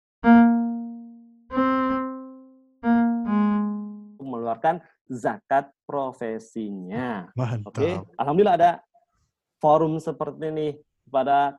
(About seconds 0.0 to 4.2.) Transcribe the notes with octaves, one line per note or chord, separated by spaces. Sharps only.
A#3
C4
A#3
G#3